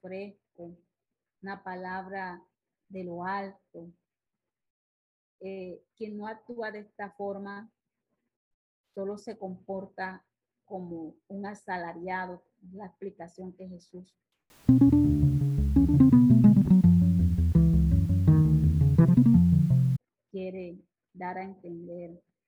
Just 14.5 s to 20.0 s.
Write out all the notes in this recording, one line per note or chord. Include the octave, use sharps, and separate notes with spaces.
B2 C4
C#4
E2
D4
D2
C#3
C#3
C#2
E2 C#4
D4
C#3
C4
B2 B3
B2 A3
D3 G#3
G3
D2
F#3
F#2 F3
F#2
E2
E2
C#2 E3
C#2
F#2
F#2
D2 D#3
D2
E2
C#3
C3 E3
F3
C3 B3
A#3
F2 F3
D3
C3